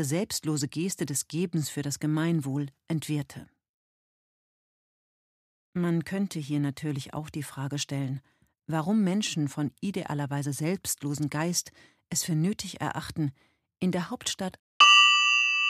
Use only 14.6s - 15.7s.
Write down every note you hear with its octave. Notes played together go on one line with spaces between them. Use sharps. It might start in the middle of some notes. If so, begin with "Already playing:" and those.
D6 E7 F#7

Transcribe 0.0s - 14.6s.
selbstlose Geste des Gebens für das Gemeinwohl entwehrte. Man könnte hier natürlich auch die Frage stellen, warum Menschen von idealerweise selbstlosen Geist es für nötig erachten, in der Hauptstadt